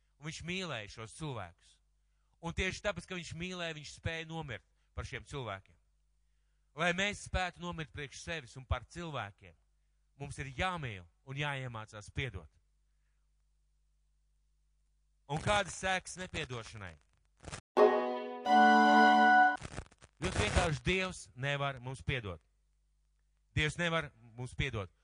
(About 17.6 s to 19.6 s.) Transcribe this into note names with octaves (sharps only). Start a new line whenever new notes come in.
B3 F#4 G#4 D#5
A3 D4 F#5 B5 C6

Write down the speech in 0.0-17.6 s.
un viņš mīlēja šos cilvēkus. Un tieši tāpēc, ka viņš mīlēja, viņš spēja nomirt par šiem cilvēkiem. Lai mēs spētu nomirt priekš sevis un par cilvēkiem, mums ir jāmīl un jāiemācās piedot. Un kādas sēkas nepiedošanai?